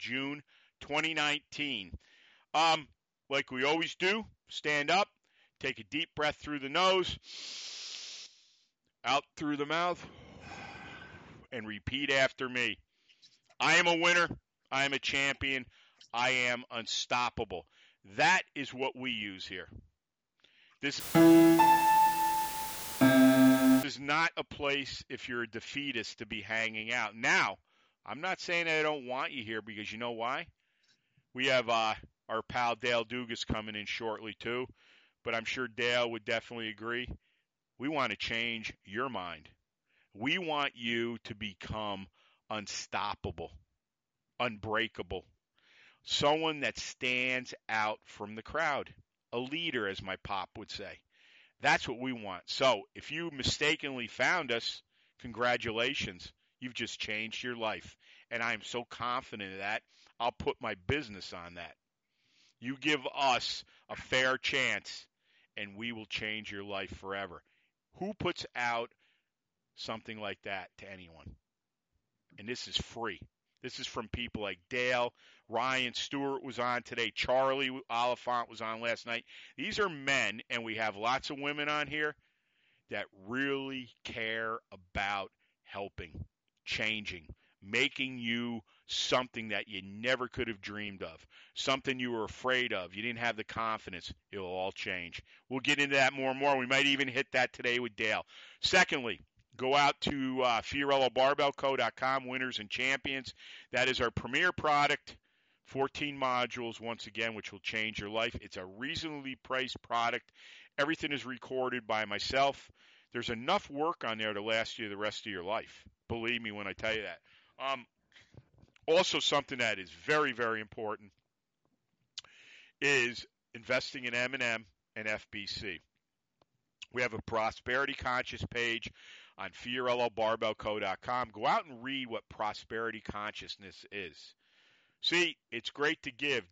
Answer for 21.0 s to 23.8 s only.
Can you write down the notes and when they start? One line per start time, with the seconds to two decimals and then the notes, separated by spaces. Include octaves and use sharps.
21.15 E3
21.59 A5
23.01 C3